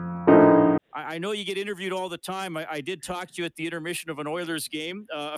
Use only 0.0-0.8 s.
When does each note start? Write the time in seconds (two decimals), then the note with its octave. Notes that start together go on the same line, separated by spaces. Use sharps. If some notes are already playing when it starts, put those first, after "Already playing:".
Already playing: F2
0.27 A#1 A2 F3 A3 D#4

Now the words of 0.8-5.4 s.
I, I know you get interviewed all the time. I, I, did talk to you at the intermission of an Oilers game uh, a